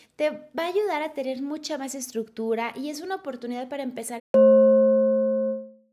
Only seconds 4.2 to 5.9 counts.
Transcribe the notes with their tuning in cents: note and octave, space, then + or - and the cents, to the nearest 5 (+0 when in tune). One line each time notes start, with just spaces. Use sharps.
A3 +0 C5 +35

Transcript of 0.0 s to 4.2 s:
te va a ayudar a tener mucha más estructura y es una oportunidad para empezar